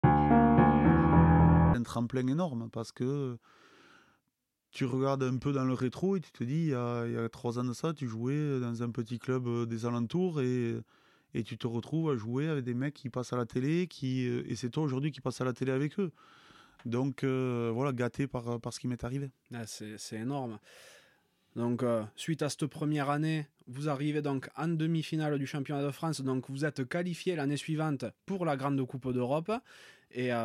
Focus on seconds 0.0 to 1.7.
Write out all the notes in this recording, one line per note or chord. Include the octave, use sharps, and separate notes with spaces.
D2
A#3
D2
E2
E1
E1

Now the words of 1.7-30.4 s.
un tremplin énorme parce que tu regardes un peu dans le rétro et tu te dis, il y a, trois ans de ça, tu jouais dans un petit club euh, des alentours et, et tu te retrouves à jouer avec des mecs qui passent à la télé qui, euh, et c'est toi aujourd'hui qui passes à la télé avec eux. Donc euh, voilà, gâté par, par ce qui m'est arrivé. Ah, c'est énorme. Donc, suite à cette première année, vous arrivez donc en demi-finale du championnat de France. Donc, vous êtes qualifié l'année suivante pour la Grande Coupe d'Europe. Et